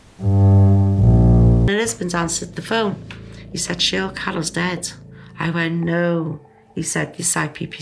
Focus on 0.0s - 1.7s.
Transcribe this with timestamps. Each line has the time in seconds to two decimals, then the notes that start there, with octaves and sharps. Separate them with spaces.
0.23 G2
1.00 A#1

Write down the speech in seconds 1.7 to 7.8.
her husband answered the phone. He said, Shirley Carol's dead. I went, no. He said, this IPP